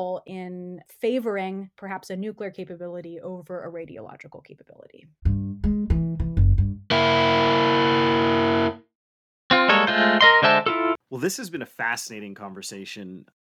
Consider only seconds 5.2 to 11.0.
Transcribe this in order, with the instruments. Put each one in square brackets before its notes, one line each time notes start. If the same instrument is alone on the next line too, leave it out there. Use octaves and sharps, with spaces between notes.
[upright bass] G2
G#3
E3
E3
F#1
G2
[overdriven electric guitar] A#3 E4
[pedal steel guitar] C4 F4
G3 G#3 A#3 A4 C#5
G#3 A3 F4 C5
A#4 D#5 C6
D3 G#3 C5 E5 A5
E4 F4 A4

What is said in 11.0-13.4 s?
Well, this has been a fascinating conversation.